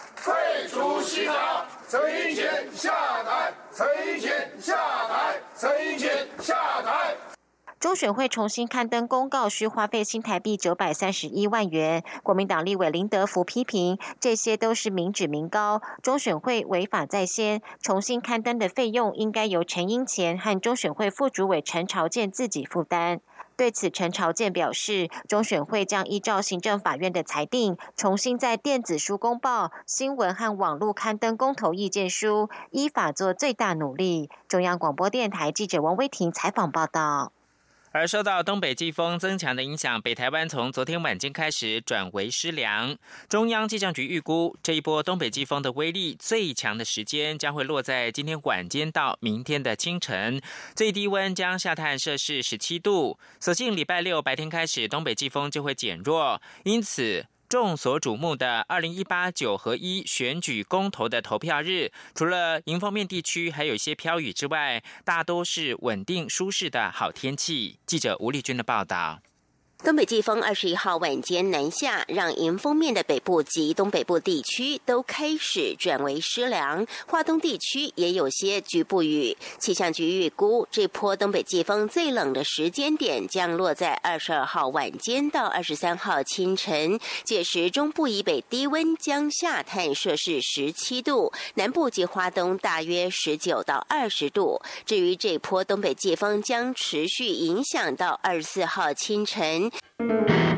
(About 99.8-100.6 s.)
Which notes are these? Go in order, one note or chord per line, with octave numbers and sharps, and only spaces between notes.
A#3
A3
G#3
E3 G3 B3 D#4 F#4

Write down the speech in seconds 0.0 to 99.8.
废除西厂！陈英前下台！陈英前下台！中选会重新刊登公告，需花费新台币九百三十一万元。国民党立委林德福批评，这些都是民脂民膏，中选会违法在先。重新刊登的费用应该由陈英前和中选会副主委陈朝建自己负担。对此，陈朝健表示，中选会将依照行政法院的裁定，重新在电子书公报、新闻和网络刊登公投意见书，依法做最大努力。中央广播电台记者王威婷采访报道。而受到东北季风增强的影响，北台湾从昨天晚间开始转为湿凉。中央气象局预估，这一波东北季风的威力最强的时间将会落在今天晚间到明天的清晨，最低温将下探摄氏十七度。所幸礼拜六白天开始，东北季风就会减弱，因此。众所瞩目的二零一八九合一选举公投的投票日，除了迎风面地区还有一些飘雨之外，大都是稳定舒适的好天气。记者吴丽君的报道。东北季风二十一号晚间南下，让迎风面的北部及东北部地区都开始转为湿凉，华东地区也有些局部雨。气象局预估，这波东北季风最冷的时间点将落在二十二号晚间到二十三号清晨，届时中部以北低温将下探摄氏十七度，南部及华东大约十九到二十度。至于这波东北季风将持续影响到二十四号清晨。